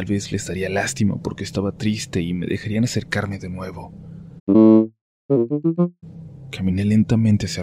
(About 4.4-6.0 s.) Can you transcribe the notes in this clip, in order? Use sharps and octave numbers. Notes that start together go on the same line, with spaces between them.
G2
A2
C#3
A#2
D3
E3
F3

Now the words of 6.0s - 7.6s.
Caminé lentamente hacia